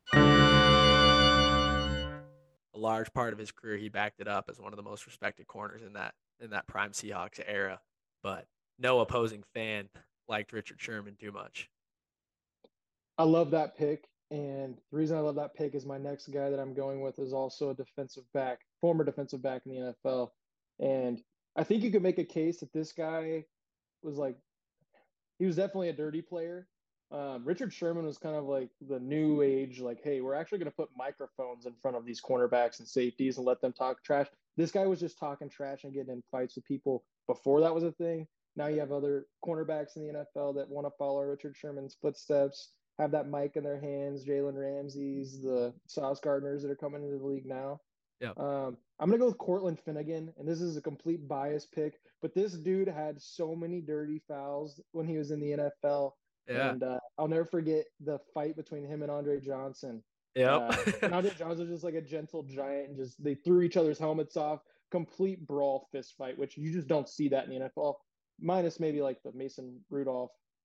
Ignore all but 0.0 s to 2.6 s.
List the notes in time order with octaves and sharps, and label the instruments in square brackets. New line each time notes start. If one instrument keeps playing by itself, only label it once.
[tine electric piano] C#2 [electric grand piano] D3 A#6 [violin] C5 F#6 [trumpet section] D5 F#5 D6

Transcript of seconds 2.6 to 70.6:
a large part of his career, he backed it up as one of the most respected corners in that in that prime Seahawks era. But no opposing fan liked Richard Sherman too much. I love that pick. And the reason I love that pick is my next guy that I'm going with is also a defensive back, former defensive back in the NFL. And I think you could make a case that this guy was like, he was definitely a dirty player, um, Richard Sherman was kind of like the new age, like, hey, we're actually going to put microphones in front of these cornerbacks and safeties and let them talk trash. This guy was just talking trash and getting in fights with people before that was a thing. Now you have other cornerbacks in the NFL that want to follow Richard Sherman's footsteps, have that mic in their hands. Jalen Ramsey's, the Sauce Gardeners that are coming into the league now. Yeah. Um, I'm gonna go with Cortland Finnegan, and this is a complete bias pick, but this dude had so many dirty fouls when he was in the NFL yeah. And uh, I'll never forget the fight between him and Andre Johnson. Yeah. Uh, Andre Johnson was just like a gentle giant and just they threw each other's helmets off. Complete brawl fist fight, which you just don't see that in the NFL. Minus maybe like the Mason Rudolph